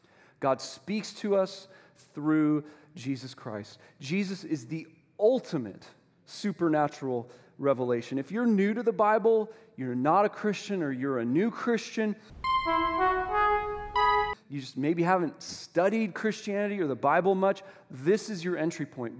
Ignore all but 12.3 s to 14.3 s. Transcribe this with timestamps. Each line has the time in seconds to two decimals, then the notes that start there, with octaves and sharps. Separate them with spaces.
12.44 C6
12.67 E4
12.99 F#4
13.31 G#4
13.96 G#4 B5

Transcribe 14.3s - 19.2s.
you just maybe haven't studied Christianity or the Bible much, this is your entry point.